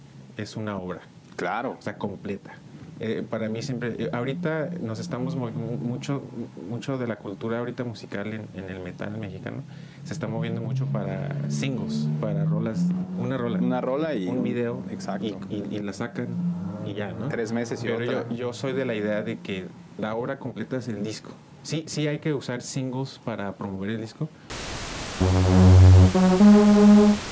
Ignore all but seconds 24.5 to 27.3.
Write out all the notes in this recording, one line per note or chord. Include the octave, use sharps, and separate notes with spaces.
F#2
F#2
F#3
G#3